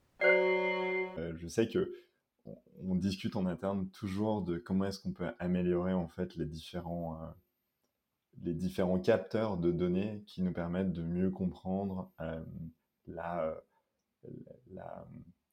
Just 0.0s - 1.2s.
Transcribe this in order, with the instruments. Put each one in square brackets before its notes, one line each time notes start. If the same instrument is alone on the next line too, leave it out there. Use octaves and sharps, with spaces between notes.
[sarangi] F#3 [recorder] F#4 [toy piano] C5 D5 [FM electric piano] C7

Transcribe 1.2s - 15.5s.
je sais que on discute en interne toujours de comment est-ce qu'on peut améliorer, en fait, les différents, les différents capteurs de données qui nous permettent de mieux comprendre, la la